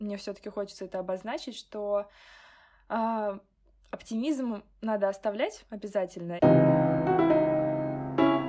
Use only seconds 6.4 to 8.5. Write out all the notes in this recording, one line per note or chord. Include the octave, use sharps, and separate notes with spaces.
C#2 C3 E3 D#4
F#4
E4
D#4
C#4 E4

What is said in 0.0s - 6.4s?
Мне все-таки хочется это обозначить, что э, оптимизм надо оставлять обязательно.